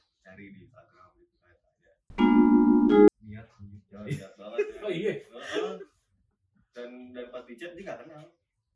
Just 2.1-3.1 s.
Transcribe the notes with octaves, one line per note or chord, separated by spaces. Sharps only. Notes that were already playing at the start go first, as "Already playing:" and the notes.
G#3 A#3 B3 D4 F4
G#3 D#4 F4 G#4